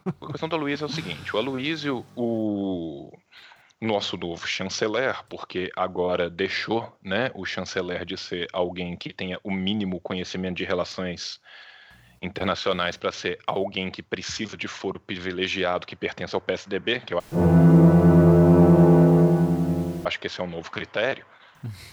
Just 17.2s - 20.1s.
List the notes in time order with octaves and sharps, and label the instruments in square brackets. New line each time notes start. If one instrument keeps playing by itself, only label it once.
[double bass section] F2 E3